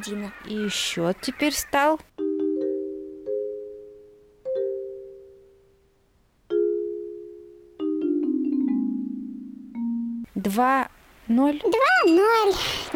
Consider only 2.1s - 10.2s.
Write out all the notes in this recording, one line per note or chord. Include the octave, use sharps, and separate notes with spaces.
D#4 G4
D#4 G4
C5
G4 A#4
G#4 C5
C5
G4 A#4
F4 G#4
D#4 G4
D4 F4
C4 D#4
D4
C4
A#3
G#3 C4
A#3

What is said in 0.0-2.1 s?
Дина. И счет теперь стал